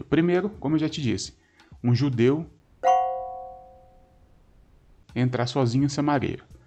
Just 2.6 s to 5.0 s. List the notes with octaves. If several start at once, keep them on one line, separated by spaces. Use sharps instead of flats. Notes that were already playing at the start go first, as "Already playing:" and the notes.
C5 F5 F#5 B5 C#6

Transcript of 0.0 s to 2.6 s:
Primeiro, como eu já te disse, um judeu